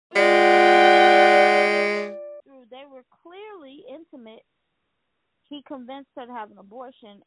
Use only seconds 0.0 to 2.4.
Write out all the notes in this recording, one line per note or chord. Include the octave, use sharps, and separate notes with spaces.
G#3 F4 D5 F#5 G5